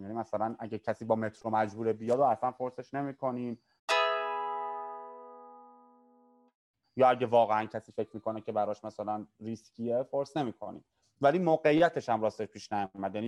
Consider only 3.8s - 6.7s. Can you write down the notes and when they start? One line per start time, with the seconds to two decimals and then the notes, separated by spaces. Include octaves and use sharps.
3.89 B3 G#4 E5 E6